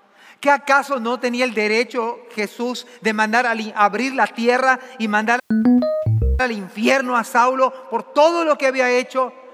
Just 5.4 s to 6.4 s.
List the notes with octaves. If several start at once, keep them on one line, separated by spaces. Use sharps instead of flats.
A3
B3
D#5
A2
C2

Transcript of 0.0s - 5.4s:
¿Qué acaso no tenía el derecho Jesús de mandar a abrir la tierra y mandar